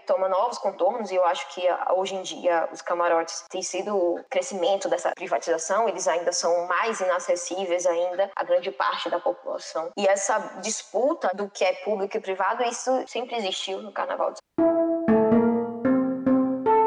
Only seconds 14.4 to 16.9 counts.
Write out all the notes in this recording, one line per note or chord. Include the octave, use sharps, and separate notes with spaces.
E4
A3
A#3
C4
C4
A4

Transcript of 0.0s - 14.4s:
toma novos contornos e eu acho que ah, hoje em dia os camarotes têm sido o crescimento dessa privatização, eles ainda são mais inacessíveis ainda a grande parte da população. E essa disputa do que é público e privado, isso sempre existiu no Carnaval de